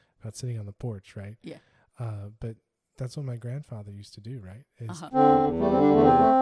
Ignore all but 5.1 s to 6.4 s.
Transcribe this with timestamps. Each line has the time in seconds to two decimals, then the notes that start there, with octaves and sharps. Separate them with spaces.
5.13 D3 C4
5.28 E2
5.43 E2
5.59 G3 A3
5.71 D3 C4
5.82 D4
5.89 E2 A3
6.04 C3 C4
6.19 A3